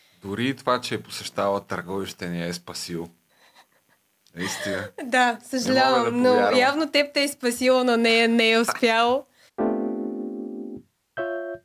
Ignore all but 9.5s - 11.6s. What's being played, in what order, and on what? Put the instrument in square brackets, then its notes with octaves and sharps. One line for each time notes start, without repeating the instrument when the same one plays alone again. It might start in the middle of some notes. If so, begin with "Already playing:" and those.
[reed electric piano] A3 B3 C4 D4 F4 G4
F4 C#5 E5 G6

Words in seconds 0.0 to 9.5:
Дори това, че е посещава търговище, не е спасил. Наистина. Да, Не съжалявам, да но явно теб те е спасило, но нея не е успял.